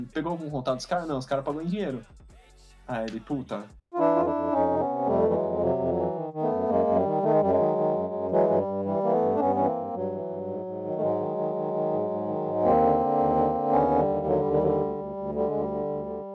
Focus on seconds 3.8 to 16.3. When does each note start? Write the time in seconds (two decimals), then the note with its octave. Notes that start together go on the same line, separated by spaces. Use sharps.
3.94 F4
3.99 E3 D4 E4
4.16 F2 F4
4.25 D4 E4
4.35 F2
4.53 F2 C#4 D#4
4.71 C3
4.80 B3 C#4
4.89 C3
5.07 F2 G3 A3
5.25 E3 G3
5.34 F#3 G#3
5.43 F2
5.61 C3 F#3
5.79 F2
5.89 F#3
5.97 E3
6.15 D#3
6.34 D#3
6.42 A3 B3
6.51 F#2
6.69 F#2 G#3 A#3
6.87 F#2
6.96 G3
7.05 D#3
7.23 D#3 A3
7.32 G#3
7.41 F#2 G3
7.51 F#3 G#3
7.59 D#3
7.78 D#3
7.95 F#2
8.14 F#2
8.31 E3 F#3 G#3
8.49 G2 F#3
8.58 G3
8.67 G2
8.85 E3 G3
9.03 E3 A#3
9.12 A3 B3
9.22 G2
9.35 D4
9.40 G2 B3 C#4
9.56 E3 C#4
9.66 A#3 C4
9.76 G2
9.93 G2 F#3
10.12 E3
10.30 G2
10.48 G#2
10.66 G#2
10.84 D#3
10.96 A3
11.01 G#2 F#3 G#3
11.20 D#3
11.38 D#3
11.56 D#3
11.74 D#3
11.92 G#2
12.10 G#2
12.27 D#3
12.45 G#2
12.64 D#2 A#3 C4
12.83 D3
13.00 D3
13.18 D#2
13.36 D3
13.54 D3
13.72 D#2 B3 C#4
13.91 D3
13.99 G3
14.08 D#2
14.26 D3 F#3
14.40 G3
14.44 D#2
14.53 G3
14.62 D3 F#3
14.67 G3
14.81 D2
14.98 D2
15.17 D2
15.34 D3 G3
15.48 D2 G#3
15.61 G3
15.71 D3
15.89 D2
16.07 D3